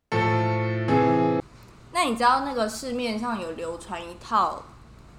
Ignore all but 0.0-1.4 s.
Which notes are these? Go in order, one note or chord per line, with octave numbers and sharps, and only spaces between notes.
A2 F3 A4
C3 E3 G#4